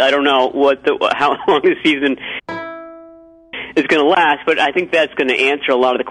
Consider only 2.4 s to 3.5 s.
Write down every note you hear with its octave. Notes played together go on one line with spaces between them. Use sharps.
E4